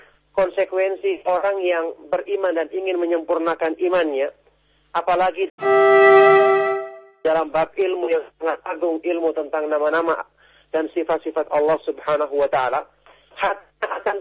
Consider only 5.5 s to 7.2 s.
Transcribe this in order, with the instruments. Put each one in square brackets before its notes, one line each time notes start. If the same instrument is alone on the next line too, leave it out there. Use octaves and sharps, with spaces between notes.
[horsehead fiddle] G4 E5